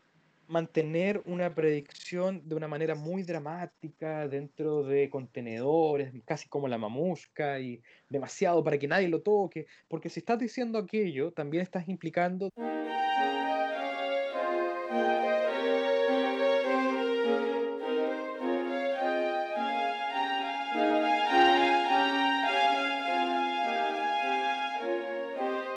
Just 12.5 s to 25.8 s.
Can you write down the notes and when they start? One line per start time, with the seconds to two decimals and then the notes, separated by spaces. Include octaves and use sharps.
12.59 A#3 D#4 G4
12.88 G5 A#5
13.17 A#3 C#4 G#4
13.45 D#5 G5
13.74 C#4 G4 C#5 F5
14.32 C4 F4 G#4 C5 D#5
14.90 A#3 F4 G#4 D#5 G5
15.19 C5 D#5
15.49 C4 G4 A#4 C#5
16.07 C4 G4
16.36 A#4 C#5
16.65 C4 G4 C5
16.94 A#4
17.24 A#3 C#4 G#4
17.81 C4 D#4 G4 A#4
18.11 C5
18.39 C4 F4 G#4 A#4 C#5
18.68 C#5 F5
18.97 C4 F4 G#4 D#5 G5
19.56 A#3 C#4 G#4 F5 G#5
20.14 C#4 G4 G5 A#5
20.43 F5 G#5
20.72 A#3 D#4 G#4
21.01 F5 G#5
21.30 C#4 F4 G#4 G5 A#5
21.59 F5 G#5
21.89 C#4 G4 G5 A#5
22.46 C#4 G4 F5 G#5
22.75 F5 G#5
23.04 C4 F4 G#4 F5 G#5
23.34 F5 G#5
23.63 A#3 D#4 G4
23.92 F5 G#5
24.21 C4 G4
24.80 A#3 C#4 F4 A#4 C#5
25.37 C4 G4 C5 D#5